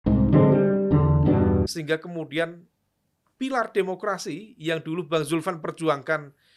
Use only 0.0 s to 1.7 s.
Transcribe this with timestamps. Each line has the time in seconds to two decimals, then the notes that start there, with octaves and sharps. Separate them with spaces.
0.06 C2 G#2
0.33 D3 F#3 G#3 C4
0.52 G3
0.91 E2 D3
1.25 E2 G2 B2 D4